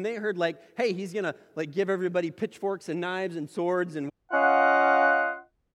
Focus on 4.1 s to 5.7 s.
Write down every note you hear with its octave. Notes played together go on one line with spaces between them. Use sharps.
C#4 F4 D#5 F5 F#5